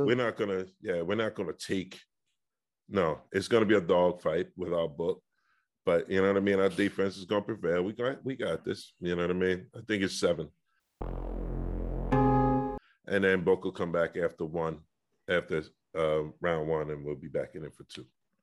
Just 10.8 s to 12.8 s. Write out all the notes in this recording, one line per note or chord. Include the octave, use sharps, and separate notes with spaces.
F1
C3 G#4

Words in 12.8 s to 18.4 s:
and then Book will come back after one, after uh, round one, and we'll be back in it for two.